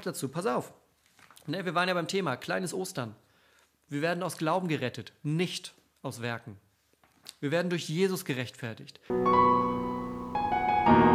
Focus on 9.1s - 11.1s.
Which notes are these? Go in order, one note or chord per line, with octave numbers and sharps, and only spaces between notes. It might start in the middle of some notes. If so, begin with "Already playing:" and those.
Already playing: B2 F#3 B3
C#6
B5
G#5
F#5
G#5
E2 B2 A#3 D#4 A#5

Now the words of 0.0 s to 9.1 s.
dazu? Pass auf. Ne, wir waren ja beim Thema, kleines Ostern. Wir werden aus Glauben gerettet, nicht aus Werken. Wir werden durch Jesus gerechtfertigt,